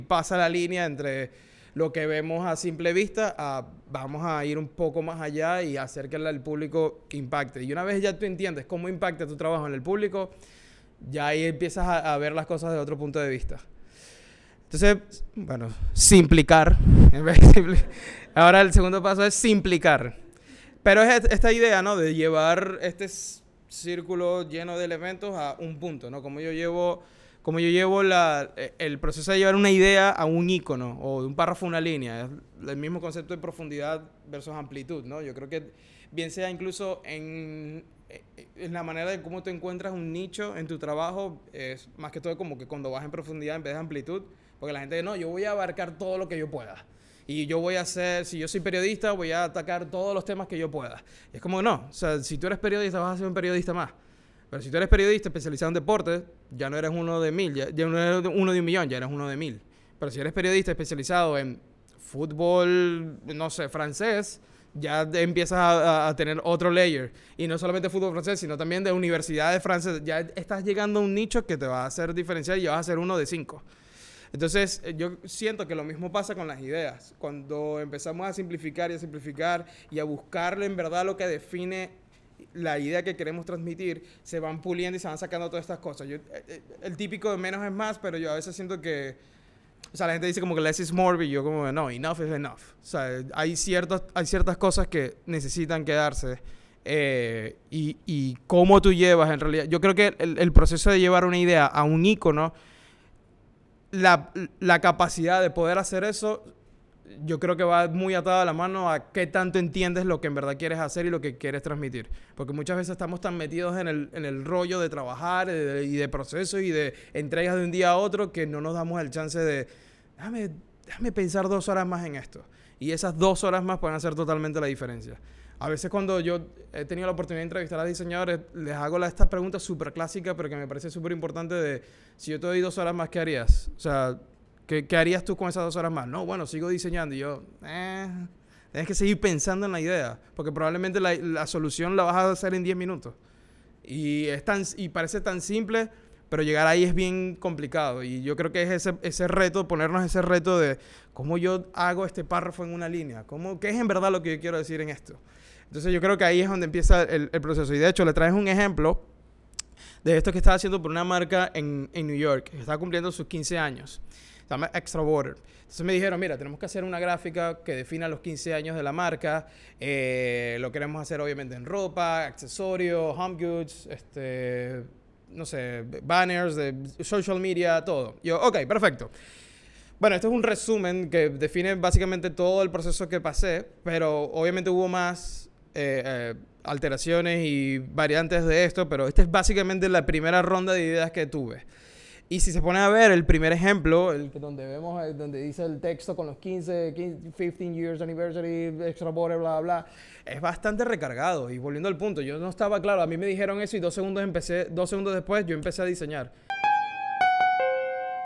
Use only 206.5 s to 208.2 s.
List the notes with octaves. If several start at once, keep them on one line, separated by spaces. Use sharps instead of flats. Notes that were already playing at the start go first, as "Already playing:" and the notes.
Already playing: G5
G#5
F#5
F#5
C5